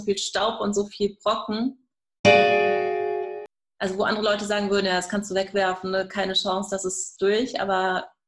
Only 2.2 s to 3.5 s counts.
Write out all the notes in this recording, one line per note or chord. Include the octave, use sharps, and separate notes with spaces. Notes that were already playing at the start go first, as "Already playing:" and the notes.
F#4 G#4 D5 F5 G5 G#5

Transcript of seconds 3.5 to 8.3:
also wo andere Leute sagen würden, ja, das kannst du wegwerfen, ne? keine Chance, das ist durch, aber